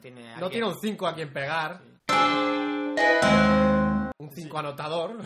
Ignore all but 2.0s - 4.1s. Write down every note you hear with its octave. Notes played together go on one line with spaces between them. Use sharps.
D4 G#4 C5 G5 E6
E4 G#4 B4 D#5
D#2 G#3 C4 F#5